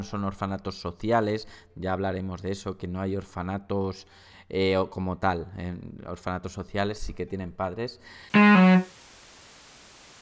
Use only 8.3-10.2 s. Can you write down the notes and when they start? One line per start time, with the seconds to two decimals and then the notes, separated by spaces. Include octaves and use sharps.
8.35 G#3
8.55 F#3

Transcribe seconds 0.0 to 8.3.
son orfanatos sociales. Ya hablaremos de eso, que no hay orfanatos eh, como tal. En orfanatos sociales sí que tienen padres.